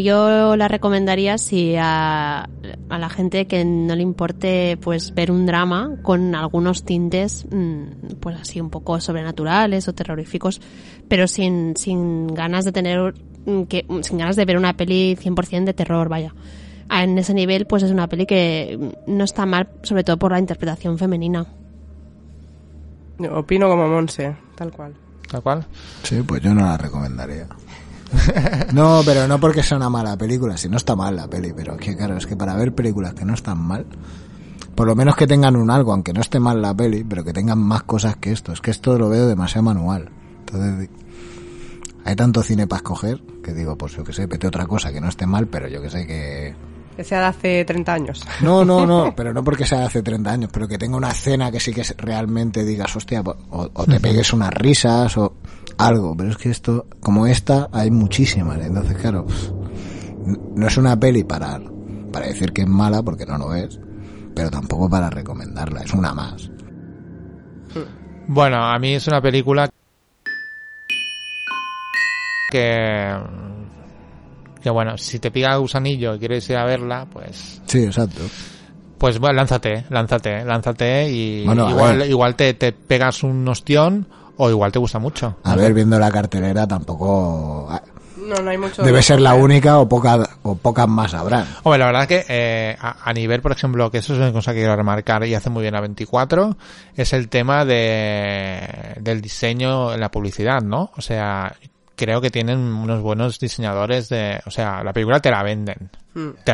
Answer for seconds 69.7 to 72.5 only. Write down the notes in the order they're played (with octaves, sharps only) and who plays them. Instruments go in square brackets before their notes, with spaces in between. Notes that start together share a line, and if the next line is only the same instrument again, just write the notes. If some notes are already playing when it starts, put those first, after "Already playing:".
[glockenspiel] A6
[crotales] D#7 [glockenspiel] F#7
[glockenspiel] C6 F#6
[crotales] A#6 B6 [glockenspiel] E7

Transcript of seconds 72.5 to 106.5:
que... Que bueno, si te pica gusanillo y quieres ir a verla, pues... Sí, exacto. Pues bueno, lánzate, lánzate, lánzate y Bueno, igual, igual te, te pegas un ostión o igual te gusta mucho. A ver, viendo la cartelera tampoco No, no hay mucho. debe ser la única o poca, o pocas más habrán. Hombre, la verdad es que eh, a, a nivel, por ejemplo, que eso es una cosa que quiero remarcar y hace muy bien a 24, es el tema de, del diseño en la publicidad, ¿no? O sea, creo que tienen unos buenos diseñadores de... O sea, la película te la venden. Mm. Te